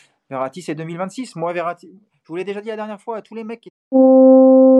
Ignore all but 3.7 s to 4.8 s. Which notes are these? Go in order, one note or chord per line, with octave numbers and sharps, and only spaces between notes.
C4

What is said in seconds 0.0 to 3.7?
Verratti, c'est 2026. Moi, Verratti, je vous l'ai déjà dit la dernière fois à tous les mecs qui